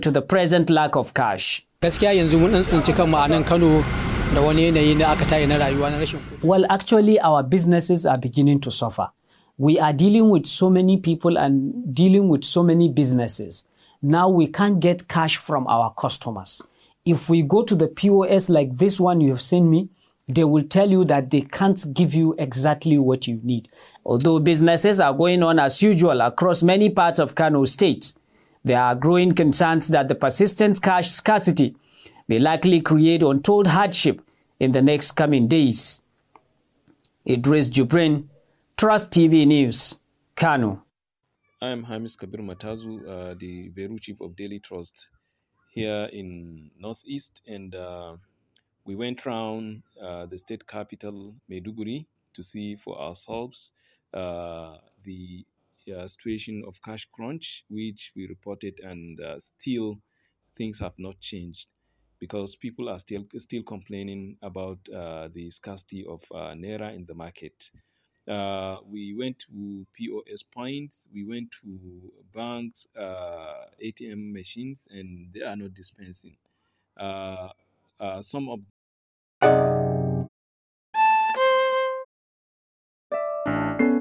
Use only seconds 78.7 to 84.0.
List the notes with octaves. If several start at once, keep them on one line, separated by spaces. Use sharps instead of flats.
F#2 C3 D#4 G#4 D5 F#5
A5
C5
D5 E5
A1 D4
B3 C#4 A4 C7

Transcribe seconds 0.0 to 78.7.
to the present lack of cash. Gaskiya yanzu mun dan tsinci kanmu a nan Kano da wani yanayi na aka tayi na rayuwa na rashin kuɗi. Well, actually, our businesses are beginning to suffer. We are dealing with so many people and dealing with so many businesses. Now we can't get cash from our customers. If we go to the POS like this one you have seen me, they will tell you that they can't give you exactly what you need. Although businesses are going on as usual across many parts of Kano State, there are growing concerns that the persistent cash scarcity may likely create untold hardship in the next coming days. Idris Jibrin, Trust TV News, Kano. I am Hamis Kabir Matazu, uh, the Bureau Chief of Daily Trust here in Northeast, and uh, we went around uh, the state capital, Maiduguri, to see for ourselves uh, the uh, situation of cash crunch, which we reported, and uh, still things have not changed because people are still still complaining about uh, the scarcity of uh, naira in the market. Uh, we went to POS points, we went to banks, uh, ATM machines, and they are not dispensing. Uh, uh, some of